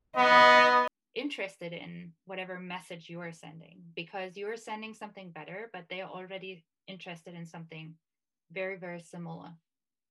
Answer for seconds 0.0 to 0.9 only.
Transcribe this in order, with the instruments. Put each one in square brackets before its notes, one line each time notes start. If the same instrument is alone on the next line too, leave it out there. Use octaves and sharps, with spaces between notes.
[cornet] B3 [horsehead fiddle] D#5